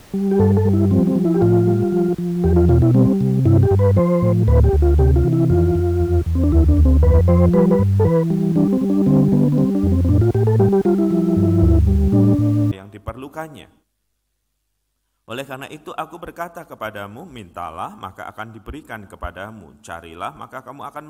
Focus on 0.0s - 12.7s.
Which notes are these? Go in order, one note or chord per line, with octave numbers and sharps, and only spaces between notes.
G3
G4
G2 A4
A4
G3
E4
F3 C4
C4
F3
E4
G4
A2 F4
G3
F3
F3
E2 G4
F4
B2 F4
E4
G3 C4
C3
G2 E4
G4
G2
B4
F3 C5
A2
D2 B4
G4
D2
F4
C3 G4
F4
E3
E4
F2 F4
F2
E2
E2
C4
D4
D2 E4
D4
D2
C4
F2 B4
F3 C5
G3 B4
B4
G2
A4
E3 B4
G3
G3 D4
C4
G3
D4
D3 C4
D3 B3
B3
G3 C4
D4
F2
C4
C4
A2 D4
F4
A2 G4
A4
G3 G4
G4
G3 F4
E4
F3
G2
D2
G3
A2 D4
A2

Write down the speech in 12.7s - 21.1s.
yang diperlukannya. Oleh karena itu aku berkata kepadamu, mintalah maka akan diberikan kepadamu, carilah maka kamu akan